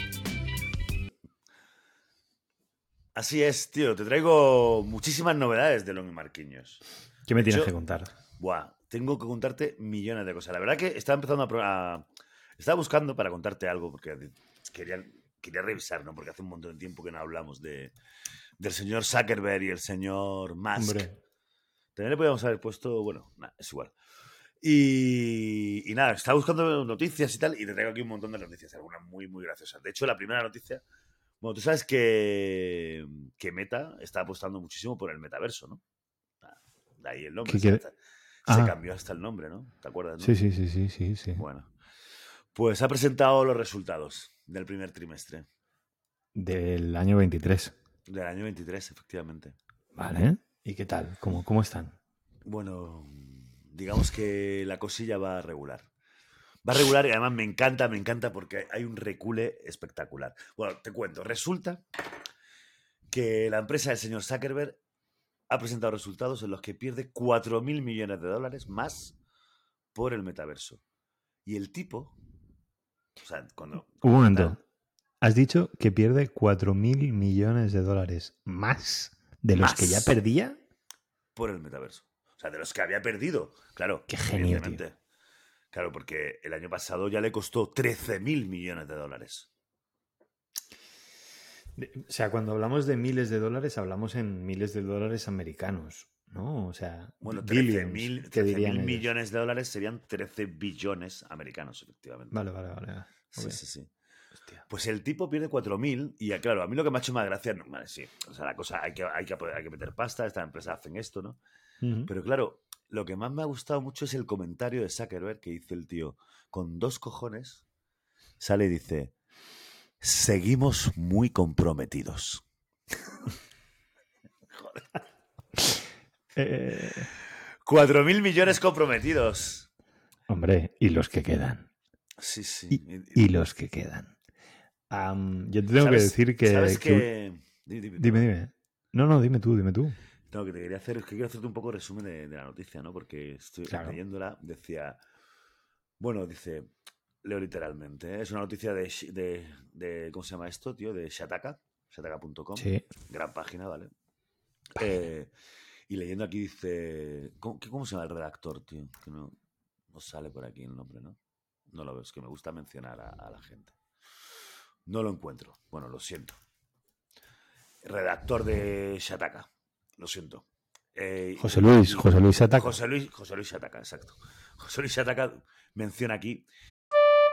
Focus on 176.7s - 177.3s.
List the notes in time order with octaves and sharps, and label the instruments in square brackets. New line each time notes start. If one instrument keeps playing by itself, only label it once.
[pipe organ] D5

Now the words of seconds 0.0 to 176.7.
Así es, tío. Te traigo muchísimas novedades de Elón y Marquiños. ¿Qué me tienes Yo- que contar? Buah, tengo que contarte millones de cosas. La verdad que estaba empezando a, a- Estaba buscando para contarte algo, porque quería, quería revisar, ¿no? Porque hace un montón de tiempo que no hablamos de, del señor Zuckerberg y el señor Musk. Hombre, También le podíamos haber puesto, bueno, nada, es igual. Y, y nada, estaba buscando noticias y tal, y te traigo aquí un montón de noticias, algunas muy, muy graciosas. De hecho, la primera noticia, bueno, tú sabes que, que Meta está apostando muchísimo por el metaverso, ¿no? Ah, De ahí el nombre. ¿Qué se, se Ah. cambió hasta el nombre, ¿no? ¿Te acuerdas? no? sí, sí, sí, sí, sí, sí. Bueno, pues ha presentado los resultados del primer trimestre Del año 23. del año 23, efectivamente. Vale. ¿Y qué tal? ¿Cómo, cómo están? Bueno, digamos que la cosilla va a regular. Va a regular y además me encanta, me encanta porque hay un recule espectacular. Bueno, te cuento, resulta que la empresa del señor Zuckerberg ha presentado resultados en los que pierde 4.000 millones de dólares más por el metaverso. Y el tipo, o sea, cuando... Un momento. Has dicho que pierde 4.000 millones de dólares más de los Más. que ya perdía. por el metaverso. O sea, de los que había perdido. Claro, Qué genio, evidentemente. Claro, porque el año pasado ya le costó 13.000 millones de dólares. O sea, cuando hablamos de miles de dólares, hablamos en miles de dólares americanos, ¿no? O sea, Bueno, billions, 13.000 que 13.000 dirían ellos. millones de dólares serían 13 billones americanos, efectivamente. Vale, vale, vale. Sí, sí, sí. Hostia. Pues el tipo pierde 4.000 y, claro, a mí lo que me ha hecho más gracia, no, vale, sí, o sea, la cosa, hay que, hay que, hay que meter pasta, estas empresas hacen esto, ¿no? Pero claro, lo que más me ha gustado mucho es el comentario de Zuckerberg que dice el tío, con dos cojones, sale y dice, seguimos muy comprometidos. Eh, Cuatro mil millones comprometidos. hombre, y los que quedan. Sí, sí. Y, y los que quedan. Yo te tengo que ¿Sabes- decir que. ¿Sabes que- que... Dime, dime. No, no, dime tú, dime tú. No, que te quería hacer, es que quiero hacerte un poco resumen de, de la noticia, ¿no? Porque estoy Claro. leyéndola, decía, bueno, dice, leo literalmente, ¿eh? es una noticia de, de, de- ¿cómo se llama esto, tío? De Shataka, shataka.com, Sí. gran página, ¿vale? Eh, y leyendo aquí dice, ¿cómo, qué- cómo se llama el redactor, tío? Que no, no sale por aquí el nombre, ¿no? No lo veo, es que me gusta mencionar a, a la gente. No lo encuentro. Bueno, lo siento. Redactor de Shataka. Lo siento. Eh, José Luis, José Luis Ataca. José Luis, José Luis Shataka, exacto. José Luis Shataka menciona aquí